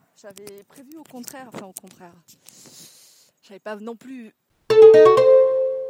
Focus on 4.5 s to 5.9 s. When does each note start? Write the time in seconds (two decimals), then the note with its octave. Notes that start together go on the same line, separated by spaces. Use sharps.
4.70 A4
4.82 G#4
4.94 D#4
5.05 F#4
5.17 C5